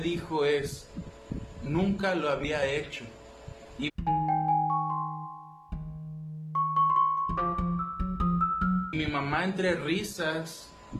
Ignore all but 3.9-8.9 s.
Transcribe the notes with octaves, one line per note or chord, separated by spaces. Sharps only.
E3
D#3 G#5
G5
G#5
C#6
C6
D#3
C#6
C#6
C6
C#6
C#6
E3
F3 D6
F3
E6
F#3
F3 D#6
E6
F#3 F6